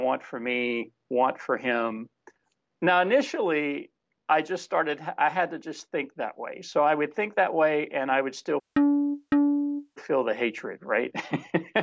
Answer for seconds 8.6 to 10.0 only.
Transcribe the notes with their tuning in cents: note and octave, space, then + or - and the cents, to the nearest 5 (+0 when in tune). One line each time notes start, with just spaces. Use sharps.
D4 -40
D4 -35